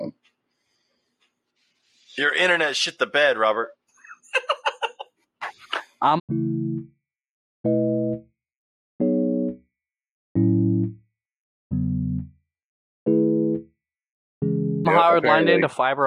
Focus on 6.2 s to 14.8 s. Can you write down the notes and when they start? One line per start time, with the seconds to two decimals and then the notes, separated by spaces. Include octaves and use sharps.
6.29 C#3 E3 A3 E4
7.64 B2 A3 E4 B4 D#5
9.00 F#3 B3 D#4 G#4 C#5
10.35 A2 F#3 C#4 E4
11.71 E2 C#3 F#3 B3
13.06 D#3 A3 E4 G#4 B4
14.42 C#3 E3 G#3 C#4 G#4